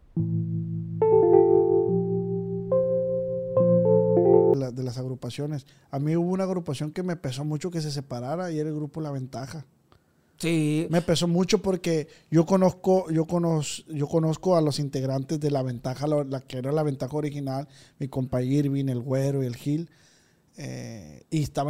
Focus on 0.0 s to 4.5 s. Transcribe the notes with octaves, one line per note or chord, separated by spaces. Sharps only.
A2 E3
A4
G4
F4
G4
A#2 F3
C5
A#2 F3 C5
A4
F4
G4
A4